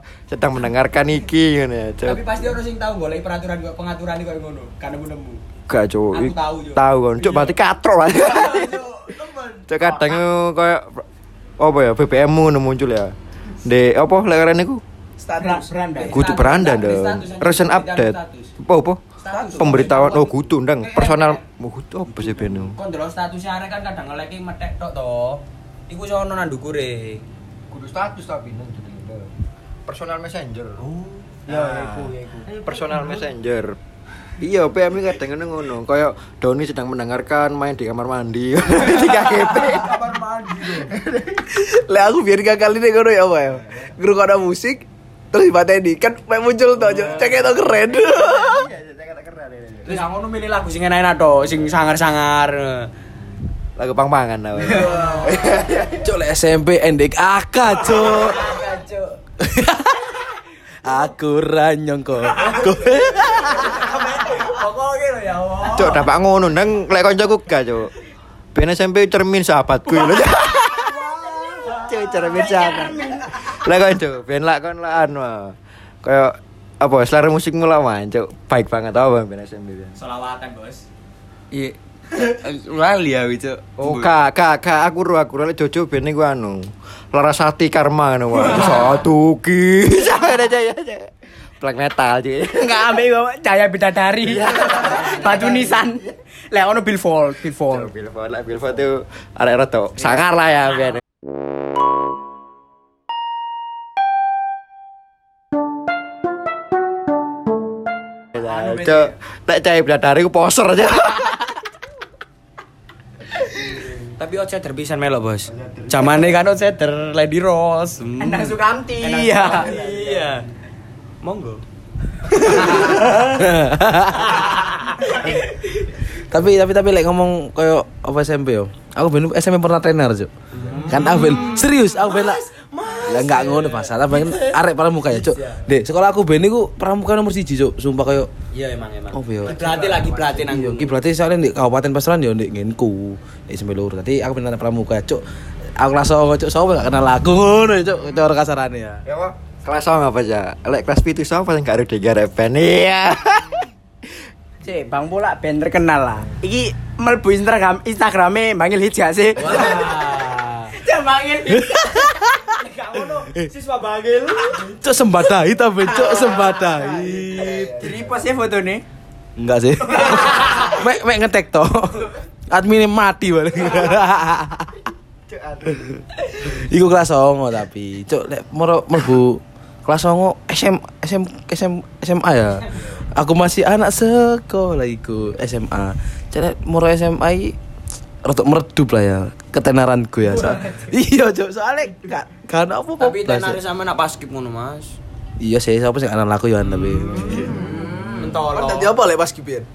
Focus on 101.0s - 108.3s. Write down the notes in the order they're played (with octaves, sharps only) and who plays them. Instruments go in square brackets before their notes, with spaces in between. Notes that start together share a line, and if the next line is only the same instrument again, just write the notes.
[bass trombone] C#2
[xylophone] B5 C#6
[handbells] A#5
G5
[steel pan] D4
F5
F4
E5
F#4
D4
A3
F5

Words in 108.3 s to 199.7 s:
anu, Cuk, nek cah bidadari ku poser aja. Tapi outsider pisan melo, Bos. Zamane kan outsider Lady Rose. Hmm. Endang Sukamti. Enak Iya. Iya. Monggo. tapi tapi tapi lek ngomong koyo apa SMP yo. Aku ben SMP pernah trainer, Cuk. Kan aku serius, aku ben lah. Enggak ngono masalah ben arek pramuka ya, Cuk. Dek, sekolah aku ben iku pramuka nomor 1, Cuk. Sumpah koyo Iya emang emang. Oh, iya. Berarti lagi berarti nang. Iya, ki berarti soalnya di Kabupaten Pasuruan yo ndek ngenku. SMP loro. Tadi aku benar pramuka, Cuk. Aku 9, Cuk. Sopo gak kenal aku ngono, Cuk. Cara kasarane ya. Ya? Kelas sama apa aja? Lek kelas pitu sama yang gak ada tiga repen. Iya. Cek, Bang Bola ben terkenal lah. Iki mlebu Instagram Instagrame manggil hits gak sih? Wah. Manggil hits. Gak ngono, siswa bangil. Cuk sembadai tapi Cuk sembadai. Jadi postnya foto nih. Enggak sih. mek mek ngetek to. Adminnya mati balik. Iku kelas 9 tapi cuk lek moro mlebu kelas 9 SM SM SM SMA ya. Aku masih anak sekolah iku SMA. Cek moro SMA rotok meredup lah ya ketenaranku ya. So. iya cuk soalnya gak gak apa-apa. Tapi tenar sama nak paskip ngono, Mas. Iya sih, siapa sih anak laku ya tapi. Mentolo. Tadi apa lek pas kipian?